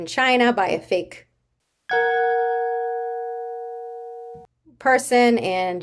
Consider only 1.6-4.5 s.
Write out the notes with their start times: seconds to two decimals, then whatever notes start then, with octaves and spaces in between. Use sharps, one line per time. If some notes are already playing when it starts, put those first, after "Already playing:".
1.90 A#4 F#5 G#6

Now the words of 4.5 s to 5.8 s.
person and